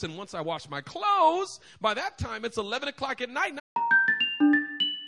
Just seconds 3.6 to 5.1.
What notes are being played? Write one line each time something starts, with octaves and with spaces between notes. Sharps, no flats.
A#5
G6
A6
F7
D4
A6
F#7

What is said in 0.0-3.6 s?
And once I wash my clothes, by that time it's 11 o'clock at night, and